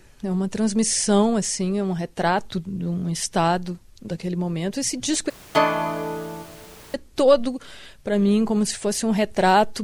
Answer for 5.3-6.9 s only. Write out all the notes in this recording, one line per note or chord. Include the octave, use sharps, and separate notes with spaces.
E3 A3 D4 A4 D#5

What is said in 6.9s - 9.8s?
é todo, para mim, como se fosse um retrato